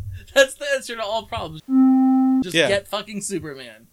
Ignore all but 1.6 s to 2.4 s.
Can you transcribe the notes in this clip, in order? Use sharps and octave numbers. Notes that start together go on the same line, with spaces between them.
C4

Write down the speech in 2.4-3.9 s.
Just Yeah. get fucking Superman.